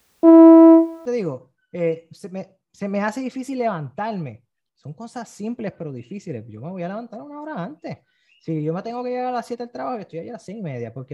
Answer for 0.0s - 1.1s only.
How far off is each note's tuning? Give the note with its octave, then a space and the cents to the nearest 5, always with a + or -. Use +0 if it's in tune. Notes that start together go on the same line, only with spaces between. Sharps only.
E4 -10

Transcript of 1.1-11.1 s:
te digo? Eh, se me hace difícil levantarme. Son cosas simples pero difíciles. Yo me voy a levantar una hora antes. Si yo me tengo que llegar a las 7 del trabajo, estoy allá a las 6 y media. Porque